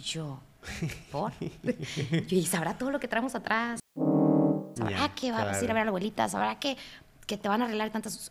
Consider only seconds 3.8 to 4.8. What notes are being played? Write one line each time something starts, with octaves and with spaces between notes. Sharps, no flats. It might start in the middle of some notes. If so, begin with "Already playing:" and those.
D3 D#3 G3 C4 C#4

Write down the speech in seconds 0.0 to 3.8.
Y yo, ¿por? ¿y sabrá todo lo que traemos atrás?